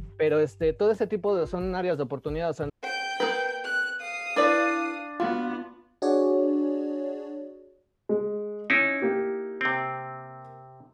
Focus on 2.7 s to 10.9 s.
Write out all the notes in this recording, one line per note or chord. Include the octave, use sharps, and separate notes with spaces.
G5 G6
A#3 B4
F#6
F5 D#6
D4 E4 B4 D5
B3 F4 F#4
D4 F#4 G#4 C#5 D5
G#3
C#4 D#4 E4
A#3 G4
C3 C4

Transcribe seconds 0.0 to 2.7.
Pero este, todo ese tipo de son áreas de oportunidad.